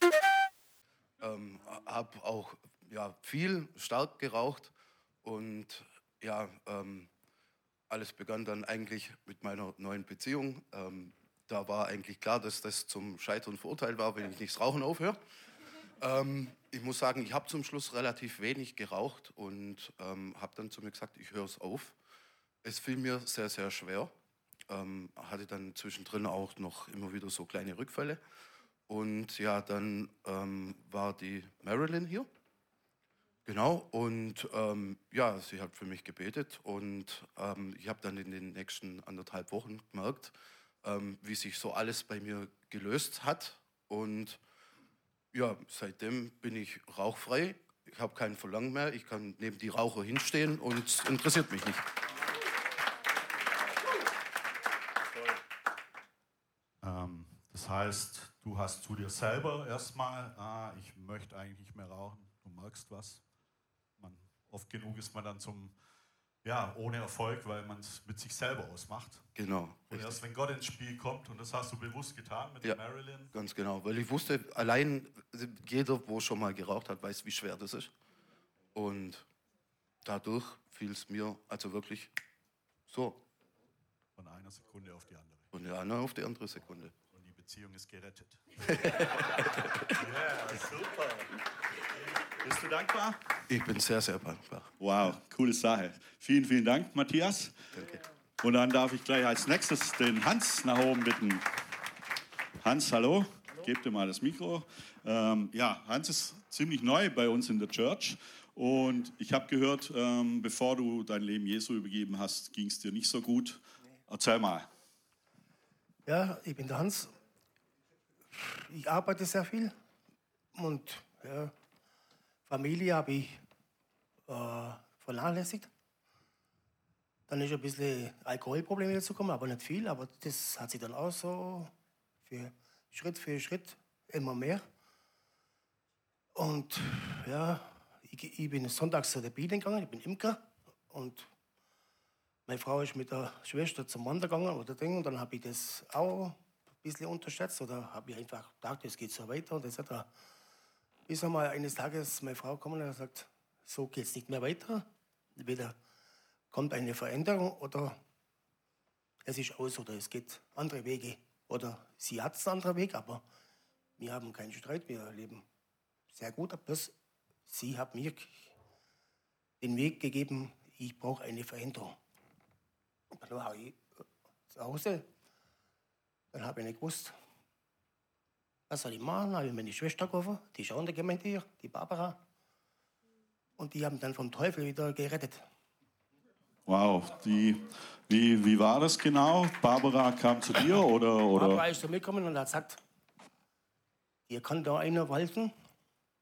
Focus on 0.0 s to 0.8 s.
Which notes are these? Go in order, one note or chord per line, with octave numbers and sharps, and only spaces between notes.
F4
D#5
G5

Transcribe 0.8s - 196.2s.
Ähm, habe auch ja, viel, stark geraucht und ja, ähm, alles begann dann eigentlich mit meiner neuen Beziehung. Ähm, da war eigentlich klar, dass das zum Scheitern verurteilt war, wenn ich nicht Rauchen aufhöre. Ähm, ich muss sagen, ich habe zum Schluss relativ wenig geraucht und ähm, habe dann zu mir gesagt, ich höre es auf. Es fiel mir sehr, sehr schwer. Ähm, hatte dann zwischendrin auch noch immer wieder so kleine Rückfälle. Und ja, dann ähm, war die Marilyn hier. Genau, und ähm, ja, sie hat für mich gebetet und ähm, ich habe dann in den nächsten anderthalb Wochen gemerkt, ähm, wie sich so alles bei mir gelöst hat. Und ja, seitdem bin ich rauchfrei. Ich habe keinen Verlangen mehr. Ich kann neben die Raucher hinstehen und es interessiert mich nicht. Ähm, das heißt, du hast zu dir selber erstmal, ah, ich möchte eigentlich nicht mehr rauchen. Du merkst was. Man, oft genug ist man dann zum ja, ohne Erfolg, weil man es mit sich selber ausmacht. Genau. Und richtig. erst wenn Gott ins Spiel kommt, und das hast du bewusst getan mit ja, Marilyn. Ganz genau, weil ich wusste, allein jeder, wo schon mal geraucht hat, weiß, wie schwer das ist. Und dadurch fiel es mir also wirklich so. Von einer Sekunde auf die andere. Von der einen auf die andere Sekunde. Und die Beziehung ist gerettet. ja, yeah, super. Bist du dankbar? Ich bin sehr, sehr dankbar. Wow, coole Sache. Vielen, vielen Dank, Matthias. Danke. Und dann darf ich gleich als nächstes den Hans nach oben bitten. Hans, hallo. hallo. Gebt dir mal das Mikro. Ähm, ja, Hans ist ziemlich neu bei uns in der Church. Und ich habe gehört, ähm, bevor du dein Leben Jesu übergeben hast, ging es dir nicht so gut. Erzähl mal. Ja, ich bin der Hans. Ich arbeite sehr viel und ja, Familie habe ich äh, vernachlässigt. Dann ist ein bisschen Alkoholprobleme dazu gekommen, aber nicht viel. Aber das hat sich dann auch so für Schritt für Schritt immer mehr. Und ja, ich, ich bin sonntags zu der Biene gegangen, ich bin Imker. Und meine Frau ist mit der Schwester zum Wandern gegangen oder Ding. Und dann habe ich das auch ein bisschen unterschätzt oder habe ich einfach gedacht, es geht so weiter. Und das er bis einmal eines Tages meine Frau kommen und hat gesagt, so geht es nicht mehr weiter. Entweder kommt eine Veränderung oder es ist aus oder es geht andere Wege. Oder sie hat einen anderen Weg, aber wir haben keinen Streit, wir leben sehr gut. Bloß sie hat mir den Weg gegeben, ich brauche eine Veränderung. Dann war ich zu Hause, dann habe ich nicht gewusst, was soll ich machen? habe ich meine Schwester gerufen, die ist auch in der Gemeinde hier, die Barbara. Und die haben dann vom Teufel wieder gerettet. Wow, die, wie, wie war das genau? Barbara kam zu dir oder? oder? Barbara ist zu mir gekommen und hat gesagt, dir kann da einer walten.